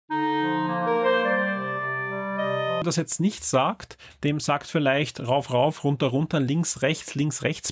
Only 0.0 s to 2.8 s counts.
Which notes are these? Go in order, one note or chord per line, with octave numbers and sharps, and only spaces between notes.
D3 D#4
F3
A#3
A#4
A#3
C5
G3 D5
C3
C3
G3
C3 D#5
F3